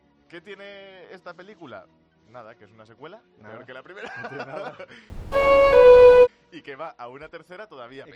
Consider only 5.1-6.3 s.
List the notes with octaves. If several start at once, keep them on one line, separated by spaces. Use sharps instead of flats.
C#5
B4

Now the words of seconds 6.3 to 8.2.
y que va a una tercera todavía Y peor.